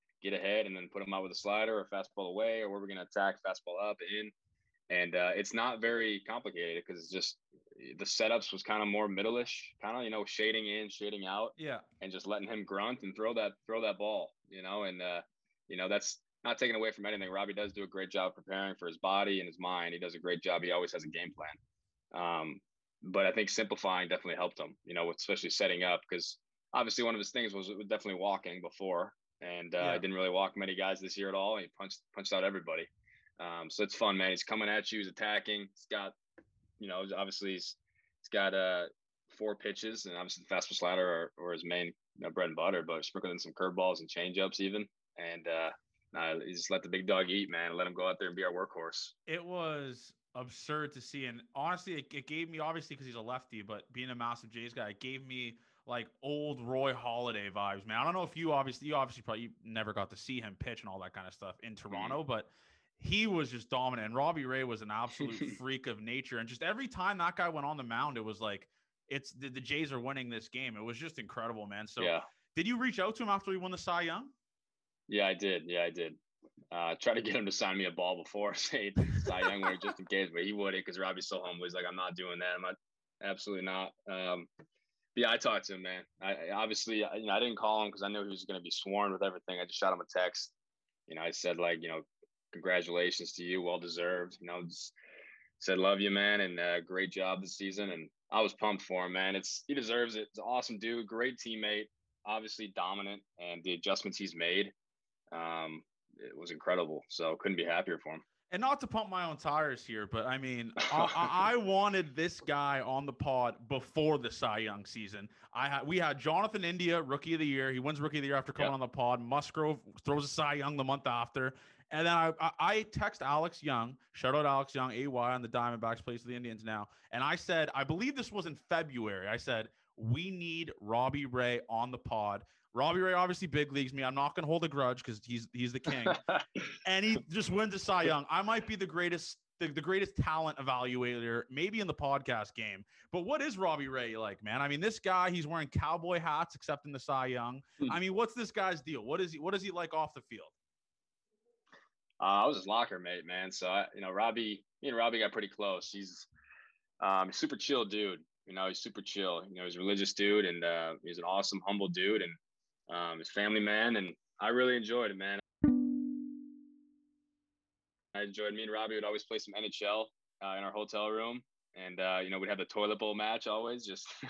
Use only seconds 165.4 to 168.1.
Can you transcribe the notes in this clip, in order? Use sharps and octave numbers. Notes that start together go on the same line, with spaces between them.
B3 D4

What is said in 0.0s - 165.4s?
get ahead, and then put them out with a slider or fastball away, or we're gonna attack fastball up in. And uh, it's not very complicated because it's just the setups was kind of more middle-ish, kind of you know shading in, shading out, yeah, and just letting him grunt and throw that throw that ball, you know, and uh, you know that's not taken away from anything. Robbie does do a great job preparing for his body and his mind. He does a great job. He always has a game plan. Um, but I think simplifying definitely helped him, you know, especially setting up because obviously one of his things was definitely walking before, and uh, yeah. I didn't really walk many guys this year at all. He punched punched out everybody. Um, so it's fun, man. He's coming at you. He's attacking. He's got you know, obviously he's he's got uh four pitches, and obviously the fastball slider or, or his main you know, bread and butter, but sprinkling in some curveballs and changeups even, and uh, nah, just let the big dog eat, man. Let him go out there and be our workhorse. It was absurd to see, and honestly, it, it gave me obviously because he's a lefty, but being a massive Jays guy, it gave me like old Roy Halladay vibes, man. I don't know if you obviously, you obviously probably never got to see him pitch and all that kind of stuff in Toronto, mm-hmm. but he was just dominant. And Robbie Ray was an absolute freak of nature. And just every time that guy went on the mound, it was like, it's the, the Jays are winning this game. It was just incredible, man. So, yeah. did you reach out to him after he won the Cy Young? Yeah, I did. Yeah, I did. Uh, try to get him to sign me a ball before say Cy Young winner just in case, but he wouldn't because Robbie's so humble. He's like, I'm not doing that. I'm not, absolutely not. Um, yeah, I talked to him, man. I, I obviously, you know, I didn't call him because I knew he was going to be sworn with everything. I just shot him a text. You know, I said like, you know, congratulations to you. Well deserved. You know, just said love you, man, and uh, great job this season. And I was pumped for him, man. It's he deserves it. It's an awesome dude, great teammate, obviously dominant, and the adjustments he's made, um, it was incredible. So couldn't be happier for him and not to pump my own tires here, but I mean, I, I, wanted this guy on the pod before the Cy Young season. I had we had Jonathan India, rookie of the year. He wins rookie of the year after coming yep. on the pod. Musgrove throws a Cy Young the month after, and then I, I, I text Alex Young, shout out Alex Young, AY on the Diamondbacks, plays for the Indians now, and I said, I believe this was in February. I said we need Robbie Ray on the pod. Robbie Ray obviously big leagues me. I'm not going to hold a grudge because he's he's the king, and he just wins a Cy Young. I might be the greatest the, the greatest talent evaluator maybe in the podcast game. But what is Robbie Ray like, man? I mean, this guy he's wearing cowboy hats except in the Cy Young. Hmm. I mean, what's this guy's deal? What is he? What is he like off the field? Uh, I was his locker mate, man. So I, you know, Robbie, me and Robbie got pretty close. He's um, super chill dude. You know, he's super chill. You know, he's a religious dude, and uh, he's an awesome, humble dude, and um, his family man. And I really enjoyed it, man.